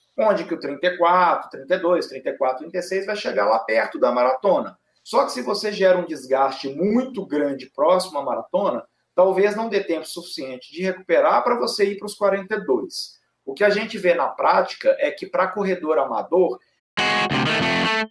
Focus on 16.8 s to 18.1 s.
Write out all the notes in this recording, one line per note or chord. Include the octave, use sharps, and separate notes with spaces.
G#3 F#4
D2 C3
D#3 A3
F2 A3
A3